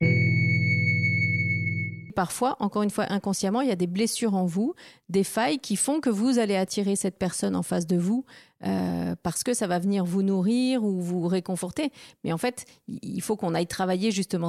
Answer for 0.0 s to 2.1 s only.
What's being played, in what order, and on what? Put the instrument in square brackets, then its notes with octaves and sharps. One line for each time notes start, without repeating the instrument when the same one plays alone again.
[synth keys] G#2 B2 E3 [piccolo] C#7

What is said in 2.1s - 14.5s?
parfois, encore une fois, inconsciemment, il y a des blessures en vous, des failles qui font que vous allez attirer cette personne en face de vous euh, parce que ça va venir vous nourrir ou vous réconforter. Mais en fait, il faut qu'on aille travailler justement